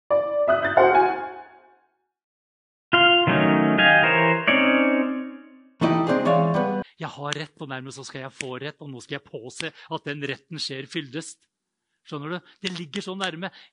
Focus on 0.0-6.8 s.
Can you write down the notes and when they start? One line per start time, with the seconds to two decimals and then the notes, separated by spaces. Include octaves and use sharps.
0.10 D5
0.48 E5 D#6 F#6
0.62 G6 A6
0.76 F#4 C5 F#5 F6
0.91 F#4 G#5
2.93 F4 F5 C6
3.27 D#3 F#3 A3 C#4 D#4
3.78 G4 D#5 F5 G#5
4.03 E3 A#4 C5 C#5
4.48 C4 C#4 D#4 C#5 D5
5.81 E3 A3 D#4 E4 G4 D#5
6.07 G#3 C4 D4 D#4 G#4
6.25 E3 G#3 C#5 D5 F5
6.54 G3 B3 B4